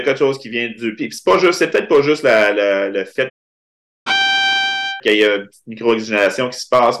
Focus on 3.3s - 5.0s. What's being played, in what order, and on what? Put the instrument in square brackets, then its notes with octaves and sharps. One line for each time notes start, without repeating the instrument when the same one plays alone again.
[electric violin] G5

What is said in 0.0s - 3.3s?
a quelque chose qui vient du. Puis c'est pas juste, c'est peut-être pas juste la, le fait